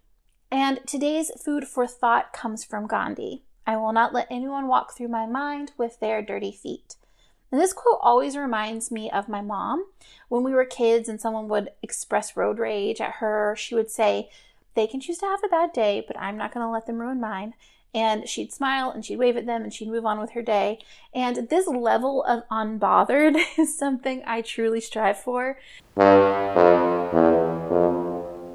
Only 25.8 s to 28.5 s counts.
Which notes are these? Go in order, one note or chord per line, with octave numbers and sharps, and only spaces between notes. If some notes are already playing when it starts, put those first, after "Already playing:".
G2
F2
E2
F2